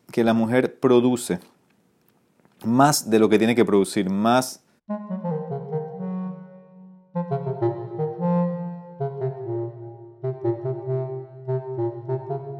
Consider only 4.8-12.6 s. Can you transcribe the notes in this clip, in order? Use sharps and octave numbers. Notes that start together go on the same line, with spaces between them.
G#3
F#3
F3
D#3
C#3
D#3
F#3
F3
C#3
C3
A#2
D#3
F3
C#3
C3
A#2
C3
A#2
C3
C3
C3
A#2
C3
C#3